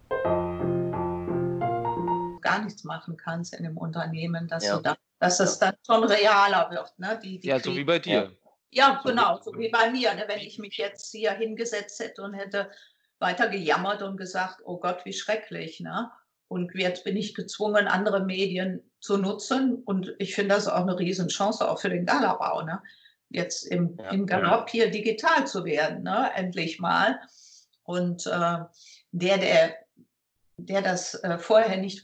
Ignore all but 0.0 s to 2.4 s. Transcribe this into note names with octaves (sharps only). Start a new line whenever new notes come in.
C5
F2 D#5
C3 F3
F2
C3 F3
A#2 F5
A#5
F3
A#5